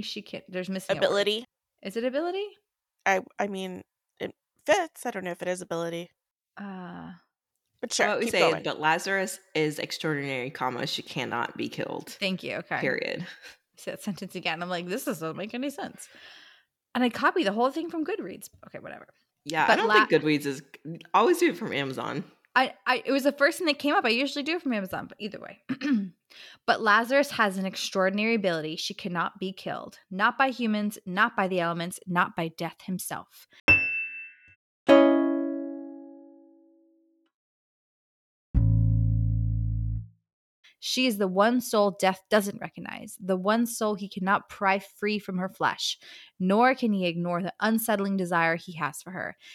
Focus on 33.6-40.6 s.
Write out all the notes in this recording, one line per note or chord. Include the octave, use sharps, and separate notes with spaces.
E7
C#4 E4 C#5 D#5
A1 B3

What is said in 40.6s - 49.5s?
She is the one soul death doesn't recognize, the one soul he cannot pry free from her flesh, nor can he ignore the unsettling desire he has for her.